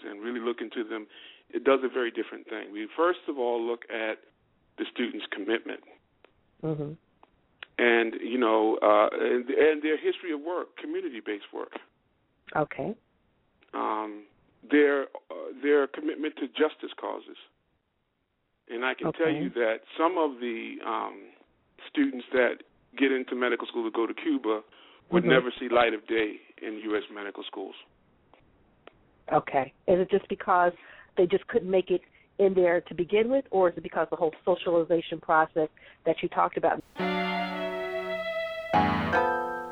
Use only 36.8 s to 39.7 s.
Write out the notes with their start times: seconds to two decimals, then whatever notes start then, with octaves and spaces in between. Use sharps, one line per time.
36.99 F#3 D4 F5
37.56 E5
38.73 E2 G2 A3 F#5 G#5
39.13 F3 B3 A4 G6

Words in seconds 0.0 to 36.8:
and really look into them, it does a very different thing. We first of all look at the student's commitment Mhm. and you know uh, and, and their history of work, community-based work, Okay. um, their uh, their commitment to justice causes. And I can tell you that some of the um, students that get into medical school to go to Cuba would Mhm. never see light of day in U.S. medical schools. Okay. Is it just because they just couldn't make it in there to begin with, or is it because the whole socialization process that you talked about in